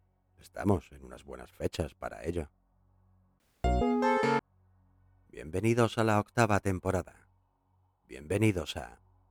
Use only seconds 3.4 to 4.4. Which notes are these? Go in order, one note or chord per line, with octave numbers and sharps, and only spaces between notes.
B1 F#3 F5
B3 G#4
A4 C5
C#3 A#3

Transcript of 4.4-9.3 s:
Bienvenidos a la octava temporada. Bienvenidos a